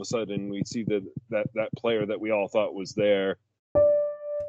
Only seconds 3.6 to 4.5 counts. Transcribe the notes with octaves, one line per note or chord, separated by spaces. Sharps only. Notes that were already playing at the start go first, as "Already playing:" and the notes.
D5